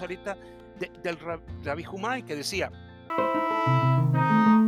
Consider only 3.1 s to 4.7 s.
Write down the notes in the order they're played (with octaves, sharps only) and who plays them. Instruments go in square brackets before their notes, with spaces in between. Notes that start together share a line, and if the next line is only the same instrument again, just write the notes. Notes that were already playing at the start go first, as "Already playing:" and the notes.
Already playing: [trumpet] E4
[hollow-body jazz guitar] C5
D#4
A4
C3
C3
D#3
[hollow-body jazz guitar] C4 [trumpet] D#4
[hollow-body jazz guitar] A3
A3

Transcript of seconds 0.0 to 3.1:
ahorita del Rabbi Humay, que decía,